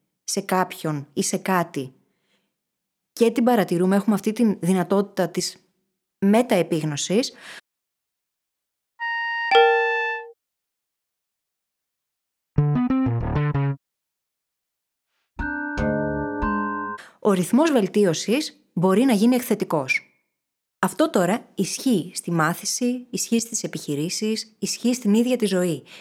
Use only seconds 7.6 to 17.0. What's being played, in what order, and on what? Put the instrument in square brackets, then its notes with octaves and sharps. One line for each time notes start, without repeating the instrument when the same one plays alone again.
[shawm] A#5
[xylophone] A#4 G5 [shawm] A5
[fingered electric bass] D3
B3
C4
A#2
D1
D3
C#3
[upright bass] C4 [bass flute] D4 [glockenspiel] A#5 F#6 G6
[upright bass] D2 [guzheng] G#2
[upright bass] G#3 [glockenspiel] A#5 C6 G6